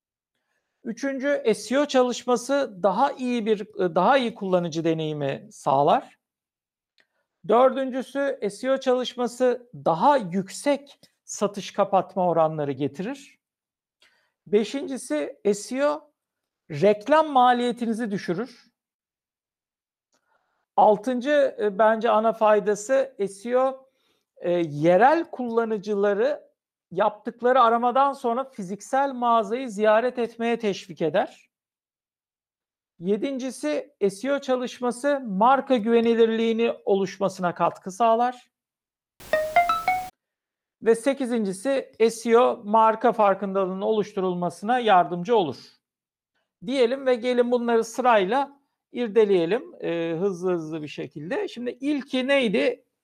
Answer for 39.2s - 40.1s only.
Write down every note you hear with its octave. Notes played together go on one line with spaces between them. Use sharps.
D#5
F5
E6
F#5